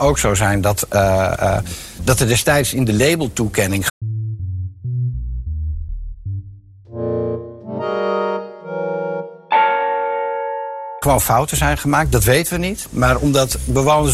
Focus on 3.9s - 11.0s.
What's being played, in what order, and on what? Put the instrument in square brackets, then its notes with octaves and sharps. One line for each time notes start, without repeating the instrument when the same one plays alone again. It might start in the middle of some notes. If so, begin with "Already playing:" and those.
[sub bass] A2
F#2
B2
A#1
D#2
D1
D#1
G2
[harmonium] F2 A#2
G#2 C3 G3 A3
G3 F#4 G#4 A#4 D#5 A#5
E3 F#3 A#4
[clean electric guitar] A#4 C#5 E5 F#5 A5